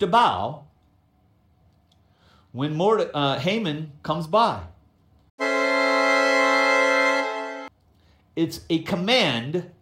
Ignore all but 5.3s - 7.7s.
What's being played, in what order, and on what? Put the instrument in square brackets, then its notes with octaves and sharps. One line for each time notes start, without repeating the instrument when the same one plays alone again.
[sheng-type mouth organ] C#4 A4 C5 E5 C6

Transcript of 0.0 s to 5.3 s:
to bow when uh, Haman comes by.